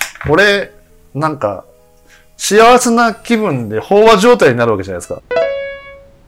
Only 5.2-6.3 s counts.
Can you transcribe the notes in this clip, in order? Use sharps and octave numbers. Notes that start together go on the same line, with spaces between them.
B4
E5
C#5